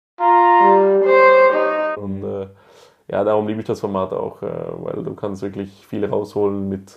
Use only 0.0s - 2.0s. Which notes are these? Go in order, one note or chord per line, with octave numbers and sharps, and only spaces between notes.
F4 A#5
G3
G4 C5 C#5
D#4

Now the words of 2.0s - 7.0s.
Und mhm. äh, ja, darum liebe ich das Format auch, äh, weil du kannst wirklich viel rausholen mit